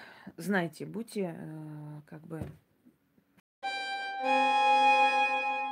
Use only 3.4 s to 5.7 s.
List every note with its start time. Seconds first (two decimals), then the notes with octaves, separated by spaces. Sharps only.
3.64 G5
4.21 C4 G#5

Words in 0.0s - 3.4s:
знаете, будьте э, как бы